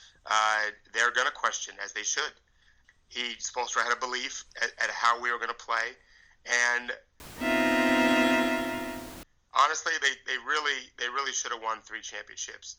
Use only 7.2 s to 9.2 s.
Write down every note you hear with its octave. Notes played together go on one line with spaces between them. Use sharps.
B3 C4 D#4 F4 E5 A#5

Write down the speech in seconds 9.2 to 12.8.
honestly, they, they really they really should have won three championships.